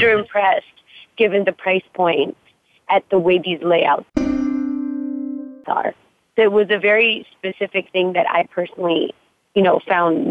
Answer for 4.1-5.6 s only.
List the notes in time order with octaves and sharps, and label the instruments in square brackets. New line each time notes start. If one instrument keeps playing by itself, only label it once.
[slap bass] C4 D4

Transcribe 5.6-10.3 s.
are. So it was a very specific thing that I personally, you know, found